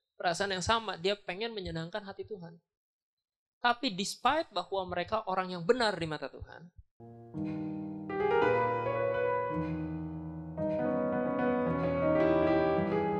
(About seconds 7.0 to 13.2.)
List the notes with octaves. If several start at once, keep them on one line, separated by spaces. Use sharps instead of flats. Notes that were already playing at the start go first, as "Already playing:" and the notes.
Already playing: A#2
G2 D#3
G4
G#4
A#4
A#2 B4
C#5
B4
B4
E2 D#3
G2 D#3 D#4
B3
C#4
B3
C#4
B3
E2 B2 C#4
C#4
D#4
G4
E4
E4
G4
G2 E3
G#4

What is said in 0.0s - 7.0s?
perasaan yang sama. Dia pengen menyenangkan hati Tuhan. Tapi despite bahwa mereka orang yang benar di mata Tuhan,